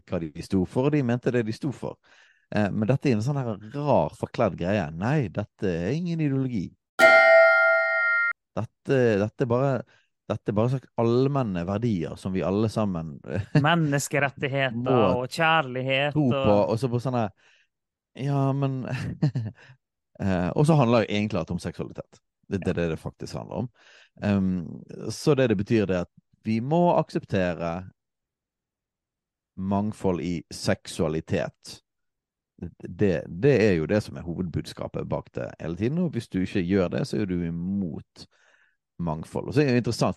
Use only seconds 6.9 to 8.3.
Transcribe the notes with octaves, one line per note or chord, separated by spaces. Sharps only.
E5 F#5 G5 F6 A#6 C7